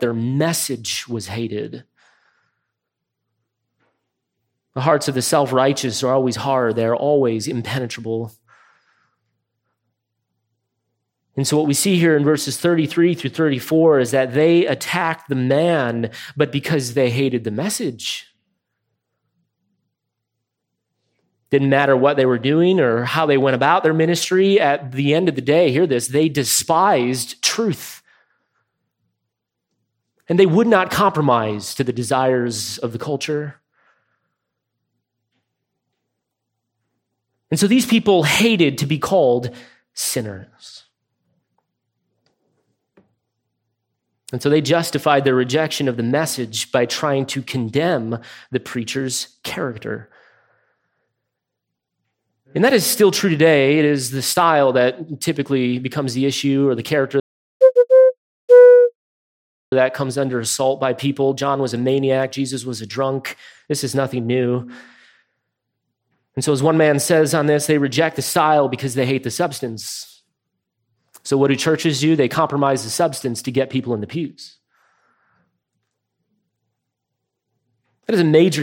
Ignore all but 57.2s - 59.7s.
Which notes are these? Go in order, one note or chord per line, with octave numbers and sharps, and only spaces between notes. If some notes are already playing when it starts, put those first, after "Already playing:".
C5
B4
C5
B4